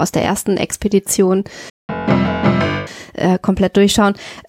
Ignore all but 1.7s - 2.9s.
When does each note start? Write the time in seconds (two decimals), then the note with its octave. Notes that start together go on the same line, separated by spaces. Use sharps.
1.89 F1
2.08 F2 C3 G3
2.25 F1
2.43 F2 C3 G3
2.61 G1